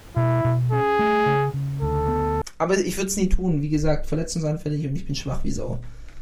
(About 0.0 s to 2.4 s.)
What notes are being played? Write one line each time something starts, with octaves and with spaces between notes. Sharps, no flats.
B2 E4
B2
C#4 G#4
A3
C#3
C#3
D2 A4
B3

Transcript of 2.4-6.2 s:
aber ich würde es nie tun. Wie gesagt, verletzungsanfällig und ich bin schwach wie Sau.